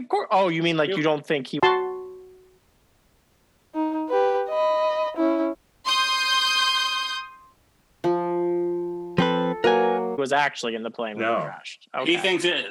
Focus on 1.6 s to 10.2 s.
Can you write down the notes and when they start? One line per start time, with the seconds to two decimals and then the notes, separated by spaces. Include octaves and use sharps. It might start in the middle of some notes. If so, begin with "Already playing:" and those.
1.63 F#4 A5 C6
3.75 D#4
4.09 G4 B4
4.49 D#5 B5
5.17 C#4 E4
5.86 C6 D#6 G6
8.04 F3
9.18 F3 C4 A4 B4
9.64 F#3 A#3 A#4 B4 G#5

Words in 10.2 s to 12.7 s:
was actually in the plane when No. he crashed? Okay. He thinks it.